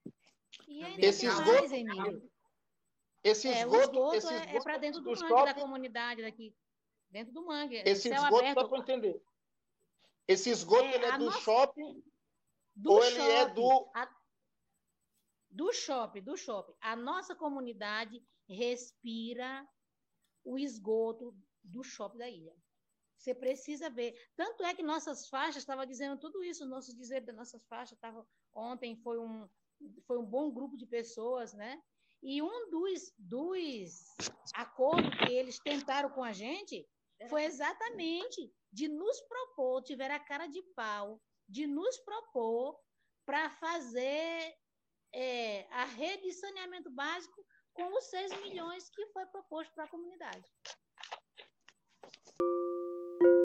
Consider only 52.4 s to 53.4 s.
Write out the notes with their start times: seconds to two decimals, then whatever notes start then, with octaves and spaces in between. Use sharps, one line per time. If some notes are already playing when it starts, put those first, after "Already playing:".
Already playing: F4 C5 D6
53.21 F4 C5